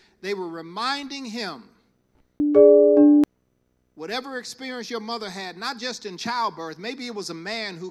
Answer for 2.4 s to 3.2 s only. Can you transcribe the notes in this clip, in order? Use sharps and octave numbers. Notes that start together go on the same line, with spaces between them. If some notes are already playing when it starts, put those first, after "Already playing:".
Already playing: D4
G#4 D5
D4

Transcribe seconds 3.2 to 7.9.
whatever experience your mother had, not just in childbirth, maybe it was a man who